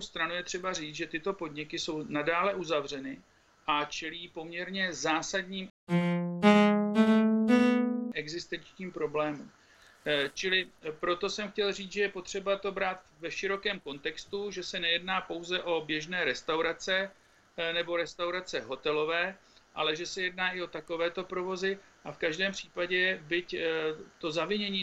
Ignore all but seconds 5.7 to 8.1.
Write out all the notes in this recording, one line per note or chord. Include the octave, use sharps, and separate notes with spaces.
F3
G#3
A3
B3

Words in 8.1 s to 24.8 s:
existenčním problémům. Eh, čili eh, proto jsem chtěl říct, že je potřeba to brát ve širokém kontextu, že se nejedná pouze o běžné restaurace nebo restaurace hotelové, ale že se jedná i o takovéto provozy a v každém případě, byť eh, to zavinění